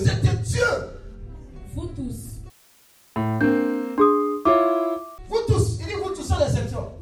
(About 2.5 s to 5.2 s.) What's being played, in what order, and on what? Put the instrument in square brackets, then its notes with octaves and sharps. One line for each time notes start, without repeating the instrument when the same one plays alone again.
[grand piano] A2
[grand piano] A#3 C4 [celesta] D4 G6
[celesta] D4 G#4 D#6 [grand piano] C6
[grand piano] E4 F4 C#5 [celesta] E5 D6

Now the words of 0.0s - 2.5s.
Vous êtes des dieux. Vous tous.